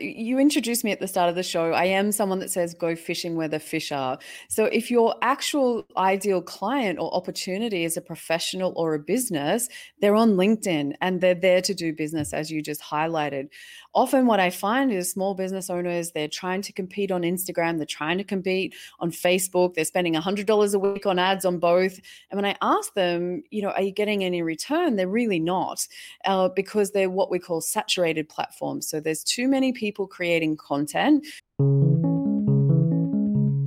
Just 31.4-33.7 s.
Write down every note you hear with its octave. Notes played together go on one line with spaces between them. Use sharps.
C#3
E3
C#4
G#3
C#3
E3
C#4
G#3
C#3